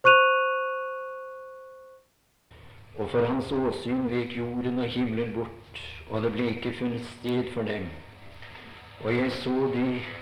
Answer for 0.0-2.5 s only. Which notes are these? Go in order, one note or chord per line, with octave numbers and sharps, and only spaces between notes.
C5 C#6 F#6 D#7 F7